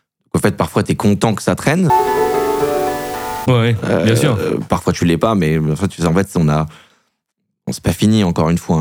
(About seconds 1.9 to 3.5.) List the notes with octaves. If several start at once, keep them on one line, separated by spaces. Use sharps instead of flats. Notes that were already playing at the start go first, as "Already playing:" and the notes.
Already playing: F#4 A4
G#4
B3
A4
A3 G#4
F#4
D3 A4
F#4
B3
A2